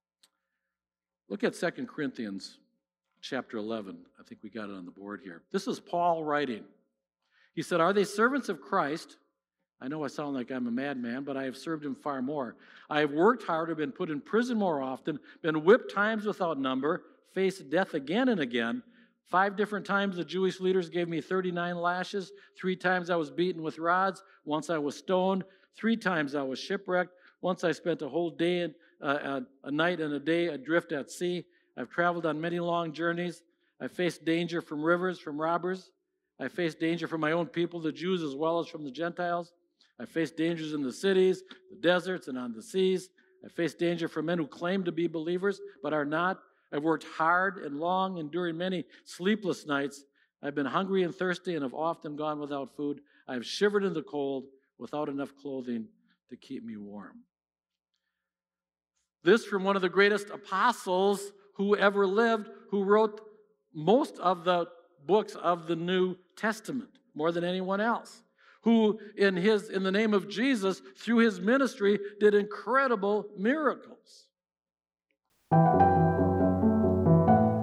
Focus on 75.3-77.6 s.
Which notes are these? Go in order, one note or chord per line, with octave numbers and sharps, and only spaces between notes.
E3 G5
F#5
F#2
G5
E3
F#2
F#2
A3
F#2
E3
A2 F#5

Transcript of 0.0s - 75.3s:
Look at 2 Corinthians chapter 11. I think we got it on the board here. This is Paul writing. He said, Are they servants of Christ? I know I sound like I'm a madman, but I have served him far more. I have worked harder, been put in prison more often, been whipped times without number, faced death again and again. Five different times the Jewish leaders gave me 39 lashes. Three times I was beaten with rods. Once I was stoned. Three times I was shipwrecked. Once I spent a whole day, and, uh, a night and a day adrift at sea. I've traveled on many long journeys. I faced danger from rivers, from robbers. I faced danger from my own people, the Jews, as well as from the Gentiles. I faced dangers in the cities, the deserts, and on the seas. I faced danger from men who claim to be believers but are not. I've worked hard and long, enduring many sleepless nights. I've been hungry and thirsty and have often gone without food. I have shivered in the cold without enough clothing to keep me warm. This from one of the greatest apostles who ever lived, who wrote most of the books of the New Testament, more than anyone else, who in his in the name of Jesus through his ministry did incredible miracles.